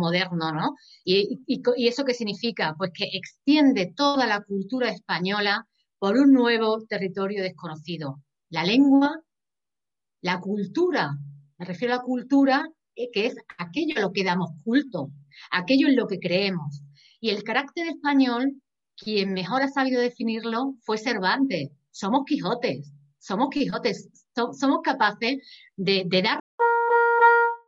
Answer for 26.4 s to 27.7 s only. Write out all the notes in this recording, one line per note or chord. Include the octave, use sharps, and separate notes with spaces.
A#4
A#4
A#4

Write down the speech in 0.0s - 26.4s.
moderno, ¿no? ¿Y, y eso qué significa? Pues que extiende toda la cultura española por un nuevo territorio desconocido. La lengua, la cultura, me refiero a la cultura que es aquello a lo que damos culto, aquello en lo que creemos. Y el carácter español, quien mejor ha sabido definirlo fue Cervantes. Somos Quijotes, somos Quijotes, somos capaces de, de, dar